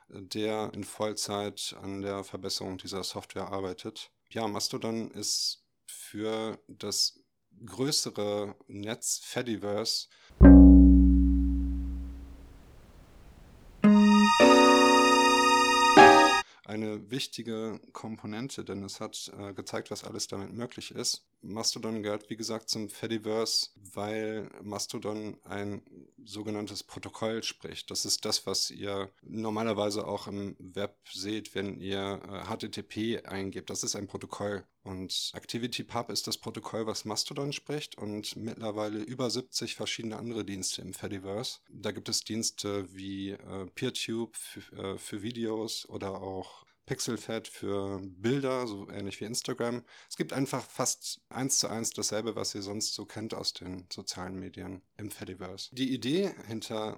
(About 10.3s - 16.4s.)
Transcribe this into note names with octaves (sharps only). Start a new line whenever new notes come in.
B1 F#3 C#4
G#3 A#5 D#6
B3 C#4 F#4 A4 D5
D#4 G4 C#5 F5 G#5